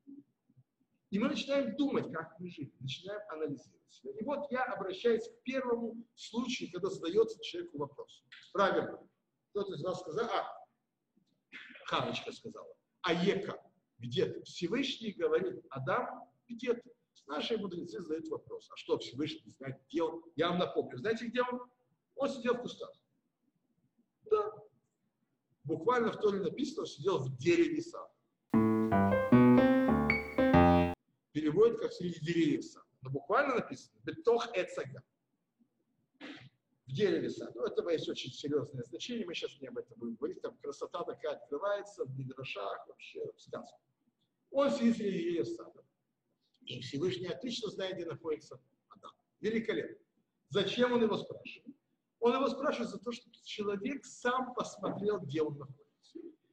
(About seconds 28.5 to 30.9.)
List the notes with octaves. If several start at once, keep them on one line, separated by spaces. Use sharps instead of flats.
A2
G2
C5
B2
C4
D2
C#7
C4
F2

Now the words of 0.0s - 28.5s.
И мы начинаем думать, как мы жили, начинаем анализировать себя. И вот я обращаюсь к первому случаю, когда задается человеку вопрос. Правильно. Кто-то из вас сказал, а, Ханочка сказала, а Ека, где ты? Всевышний говорит, Адам, где ты? Наши мудрецы задают вопрос, а что Всевышний знает, где он? Я вам напомню, знаете, где он? Он сидел в кустах. Да. Буквально в Торе написано, он сидел в дереве сада.